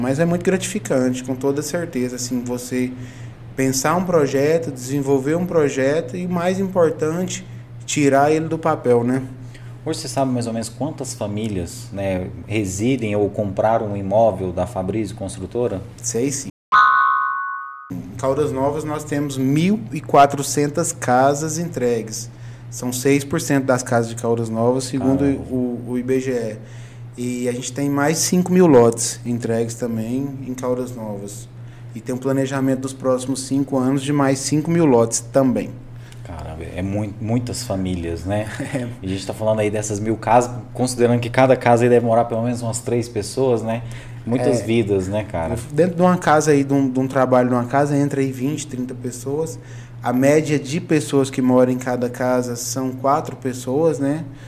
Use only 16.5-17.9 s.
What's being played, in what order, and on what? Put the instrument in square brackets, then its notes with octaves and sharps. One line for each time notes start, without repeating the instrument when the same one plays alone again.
[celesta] C6 C#6 D#6 E6 F#6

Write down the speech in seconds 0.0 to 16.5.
Mas é muito gratificante, com toda certeza. Assim, você pensar um projeto, desenvolver um projeto e, mais importante, tirar ele do papel, né? Hoje você sabe mais ou menos quantas famílias né, residem ou compraram um imóvel da Fabrício Construtora? Sei sim.